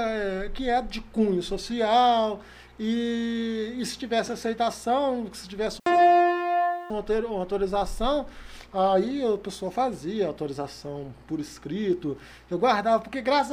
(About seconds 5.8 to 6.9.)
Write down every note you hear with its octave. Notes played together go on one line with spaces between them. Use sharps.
F4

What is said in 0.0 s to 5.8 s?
é, que é de cunho social e, e se tivesse aceitação, se tivesse